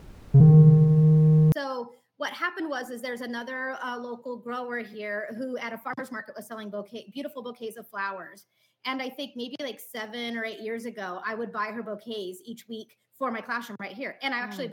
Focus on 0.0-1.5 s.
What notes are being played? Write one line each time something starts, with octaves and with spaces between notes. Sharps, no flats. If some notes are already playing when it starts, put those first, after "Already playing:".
C#3
D#3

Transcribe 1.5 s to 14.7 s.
So what happened was is there's another uh, local grower here who at a farmers market was selling bouquet beautiful bouquets of flowers. And i think maybe like seven or eight years ago i would buy her bouquets each week for my classroom right here. And i actually mm.